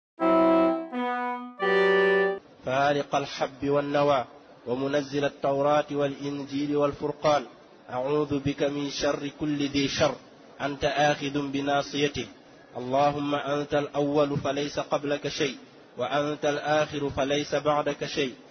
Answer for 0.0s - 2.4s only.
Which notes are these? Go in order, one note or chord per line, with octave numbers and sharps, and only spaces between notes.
F#3 C4 E4
B3
F#3 B3 G4 D5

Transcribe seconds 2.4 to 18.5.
فالق الحب والنوى ومنزل التوراة والإنجيل والفرقان أعوذ بك من شر كل ذي شر أنت آخذ بناصيته اللهم أنت الأول فليس قبلك شيء وأنت الآخر فليس بعدك شيء